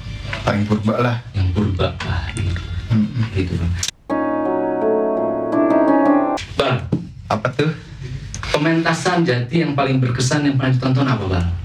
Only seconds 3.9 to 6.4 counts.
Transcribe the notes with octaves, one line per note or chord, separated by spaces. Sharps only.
A#2 C#4 D#4
F#3
A3
A#2
C3 D4 E4
C#4 D#4
E3 C#4
C4 D4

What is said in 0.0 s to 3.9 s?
Paling purba lah. yang purba lah gitu, Mm-mm. gitu bang